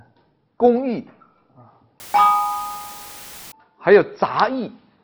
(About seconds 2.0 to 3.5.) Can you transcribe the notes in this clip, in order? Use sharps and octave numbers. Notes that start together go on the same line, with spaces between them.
G#5 A#5 B5 D#6